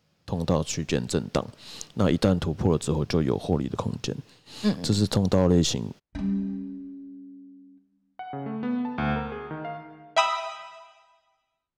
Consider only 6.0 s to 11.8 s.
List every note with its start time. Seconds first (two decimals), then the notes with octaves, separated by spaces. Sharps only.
6.15 G3 C#4
8.19 F#5
8.33 C#3
8.46 A3
8.63 B3
8.85 A5
8.98 D2
9.16 A#4
9.32 G#4
9.51 D#3
9.65 F5
10.16 E5 G5 B5 D#6 E6